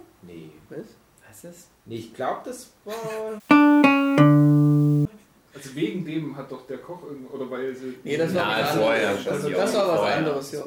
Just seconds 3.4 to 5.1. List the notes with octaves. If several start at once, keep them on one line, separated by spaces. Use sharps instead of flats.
D4
C#4
D3